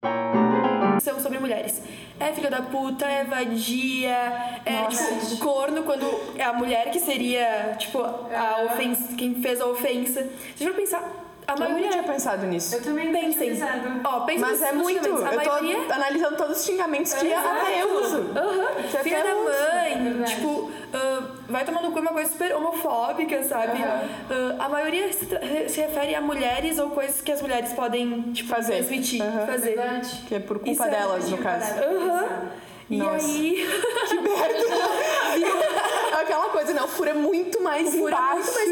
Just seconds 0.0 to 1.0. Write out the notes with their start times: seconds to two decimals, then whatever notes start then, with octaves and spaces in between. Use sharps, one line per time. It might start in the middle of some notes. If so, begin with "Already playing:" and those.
0.03 A#2 E4 C#5 G5 G#5 A#5
0.32 B2 A3 B3 D4 G4 A#5
0.51 C4 G#4 B4 C5
0.63 B3 E4 G#4 F5 G5 G#5
0.81 D3 G3 A#3 G4 D5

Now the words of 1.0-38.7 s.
são sobre mulheres. É filha da puta, é vadia, é Nossa. tipo, corno quando é a mulher que seria, tipo, a ofensa, quem fez a ofensa. Vocês vão pensar, a maioria... Eu não tinha pensado nisso. Eu também pensei. pensado. Ó, pensa Mas é muito. eu maioria... tô analisando todos os xingamentos que Exato. até eu uso. Uhum. Filha da mãe, tipo, uh, vai tomando cu é uma coisa super homofóbica, sabe? Uhum. Uh, a maioria se, se, refere a mulheres ou coisas que as mulheres podem tipo, fazer. transmitir, uhum. fazer. Verdade. Que é por culpa Isso é delas, é no caso. Aham. E Nossa. aí. Que merda! Fura muito mais fura embaixo. muito mais